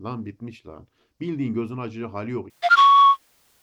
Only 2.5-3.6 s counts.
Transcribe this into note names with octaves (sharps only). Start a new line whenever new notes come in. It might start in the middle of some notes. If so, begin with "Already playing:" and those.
F5
F6
C#6